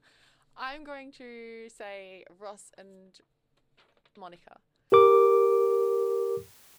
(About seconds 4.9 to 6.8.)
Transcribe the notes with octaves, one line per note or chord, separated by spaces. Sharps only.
G4 A#4 D6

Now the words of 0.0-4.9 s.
I'm going to say Ross and Monica.